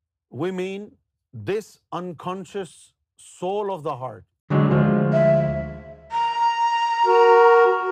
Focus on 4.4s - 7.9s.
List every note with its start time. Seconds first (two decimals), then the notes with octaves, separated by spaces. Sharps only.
4.50 D3 F#3 G#3
4.70 D2 F3 G#3
5.13 E5
6.12 A#5
7.06 F#4 A#4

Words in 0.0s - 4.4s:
we mean this unconscious soul of the heart,